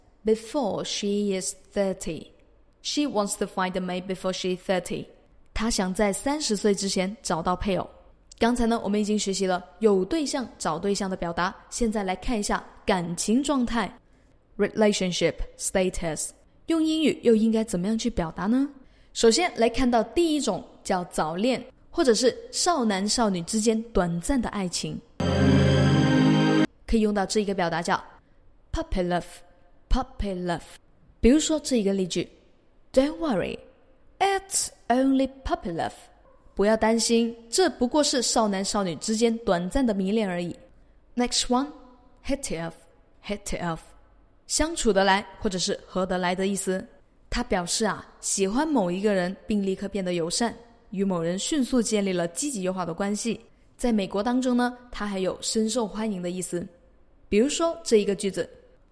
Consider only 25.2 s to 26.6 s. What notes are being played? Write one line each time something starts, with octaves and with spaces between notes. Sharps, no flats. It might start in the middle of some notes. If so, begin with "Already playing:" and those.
Already playing: F2 C#3 G3 C4 G6
G#6
D#3 G#3 C4 D#4 G6